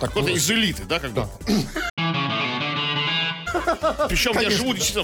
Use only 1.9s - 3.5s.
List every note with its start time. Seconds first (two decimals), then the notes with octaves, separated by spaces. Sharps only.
1.98 E3
2.14 C#3
2.30 A2
2.40 C#3
2.45 B2
2.60 D3
2.76 D3
2.96 D3
3.07 E3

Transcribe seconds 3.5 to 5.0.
Причем я живу действительно